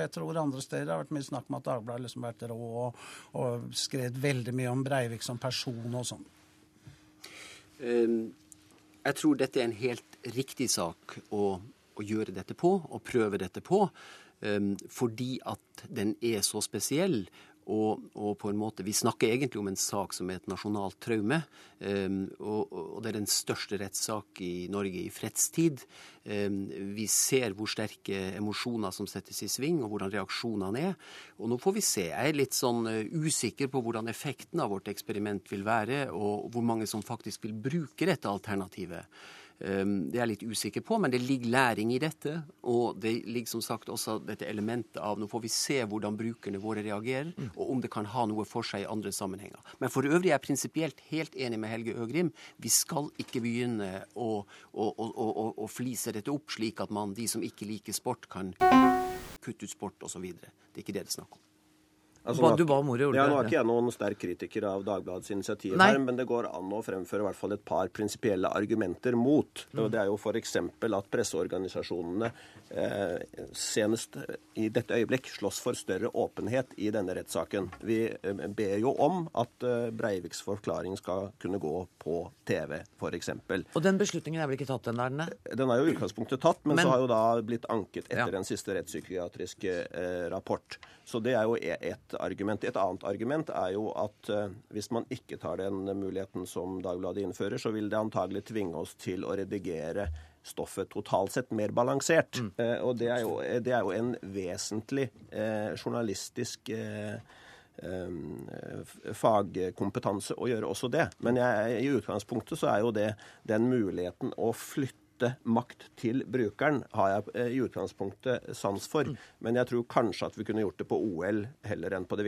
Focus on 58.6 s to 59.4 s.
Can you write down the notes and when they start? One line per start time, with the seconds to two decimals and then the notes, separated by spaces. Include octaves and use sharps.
58.61 F#4
58.72 C4
58.82 F#4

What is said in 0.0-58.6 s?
Og jeg tror andre steder har vært mye snakk om at Dagbladet liksom har vært rå og, og skrevet veldig mye om Breivik som person og sånn. Ehm, jeg tror dette er en helt riktig sak å, å gjøre dette på, og prøve dette på, ehm, fordi at den er så spesiell. Og, og, på en måte, Vi snakker egentlig om en sak som er et nasjonalt traume. Um, og, og, det er den største rettssak i Norge i fredstid. Um, vi ser hvor sterke emosjoner som settes i sving, og hvordan reaksjonene er. Og nå får vi se. Jeg er litt sånn uh, usikker på hvordan effekten av vårt eksperiment vil være, og hvor mange som faktisk vil bruke dette alternativet. Ehm, det er jeg litt usikker på, men det ligger læring i dette. Og det ligger som sagt også dette elementet av Nå får vi se hvordan brukerne våre reagerer, mm. og om det kan ha noe for seg i andre sammenhenger. Men for øvrig er jeg prinsipielt helt enig med Helge Øgrim. Vi skal ikke begynne å, å, å, å flise dette opp slik at man, de som ikke liker sport, kan